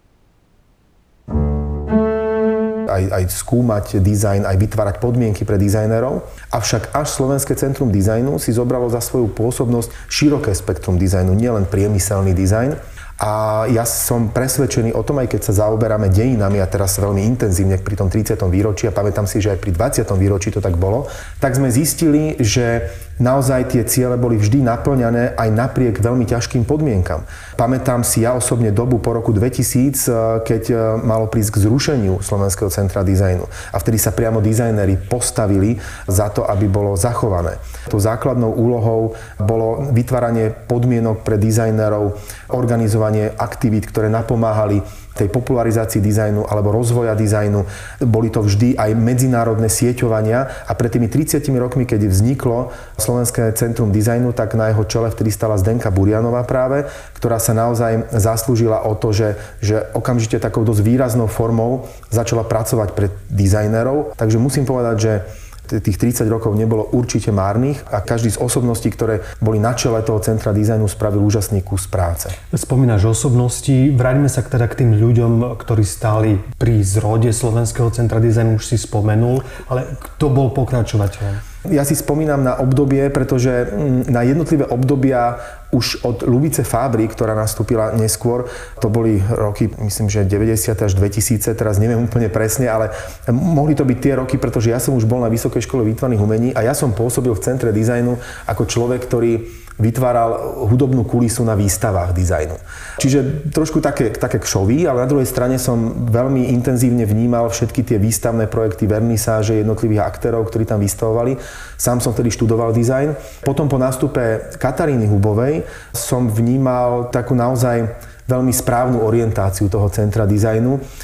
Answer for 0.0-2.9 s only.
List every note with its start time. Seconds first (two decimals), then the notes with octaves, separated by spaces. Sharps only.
1.29 D2
1.87 A3